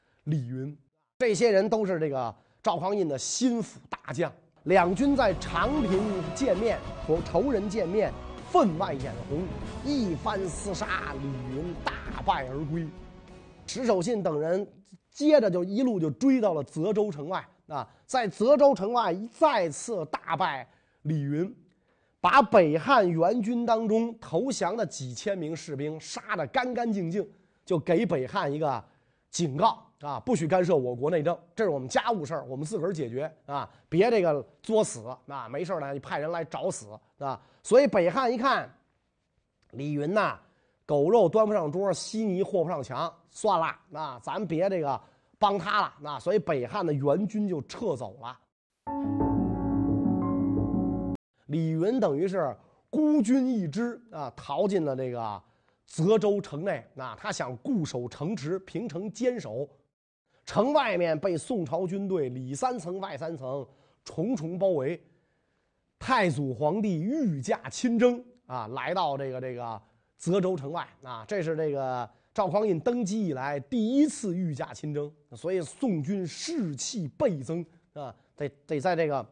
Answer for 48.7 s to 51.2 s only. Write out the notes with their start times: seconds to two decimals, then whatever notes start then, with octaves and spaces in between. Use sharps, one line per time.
48.87 C#4 A5
49.04 G#2
49.20 A1 A5
49.37 F#3
49.54 C#4
49.71 G#2
49.88 A1
50.05 F#3
50.22 C#4 C6
50.40 G#2
50.57 A1
50.74 F#3
50.90 C#4